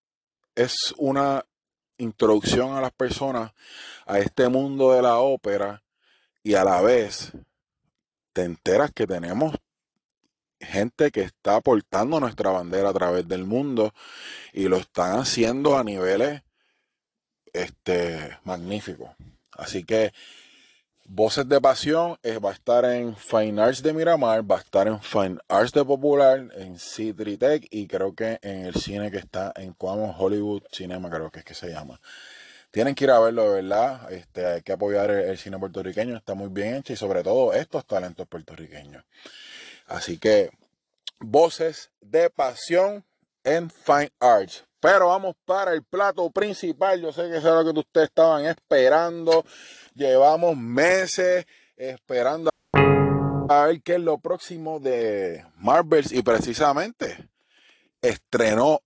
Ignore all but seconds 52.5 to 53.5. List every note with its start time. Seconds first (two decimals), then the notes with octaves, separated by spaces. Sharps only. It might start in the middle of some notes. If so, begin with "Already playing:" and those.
52.74 G1 C#3 G#4